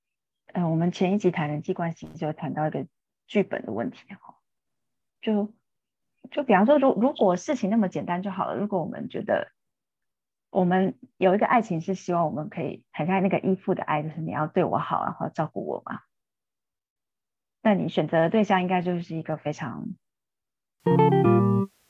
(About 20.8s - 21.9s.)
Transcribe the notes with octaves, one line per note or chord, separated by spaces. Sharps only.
C#3 F3 A#4
A4
G4
A#2 G3 F4